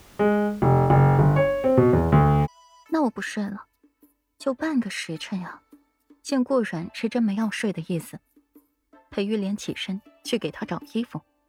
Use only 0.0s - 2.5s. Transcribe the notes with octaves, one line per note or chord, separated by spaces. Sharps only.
G#3
F1
F#1
G1
C#5
C4
B2
E2
D2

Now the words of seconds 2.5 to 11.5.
那我不睡了。就半个时辰呀！见顾软是真没要睡的意思，裴玉莲起身去给他找衣服，